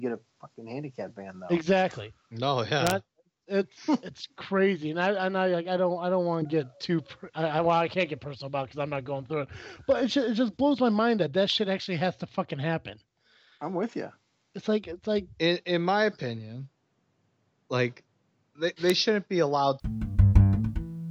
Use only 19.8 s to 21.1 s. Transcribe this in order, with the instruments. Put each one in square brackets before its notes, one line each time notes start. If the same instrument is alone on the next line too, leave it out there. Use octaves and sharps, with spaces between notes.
[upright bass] A2
G2
G2
G2
A2
D3
E3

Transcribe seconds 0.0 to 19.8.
get a fucking handicap van though? Exactly. No, yeah. That- it's it's crazy, and I and I like I don't I don't want to get too I, I well I can't get personal about because I'm not going through it, but it just, it just blows my mind that that shit actually has to fucking happen. I'm with you. It's like it's like in in my opinion, like they they shouldn't be allowed